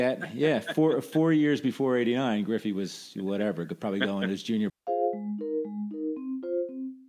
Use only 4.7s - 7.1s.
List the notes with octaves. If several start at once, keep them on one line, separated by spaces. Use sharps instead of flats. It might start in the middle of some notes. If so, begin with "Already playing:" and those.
F4 G#4 C5 F5
G#3
D#4 A#4
G#3
D#4 A#4
C4
F4 C5
C4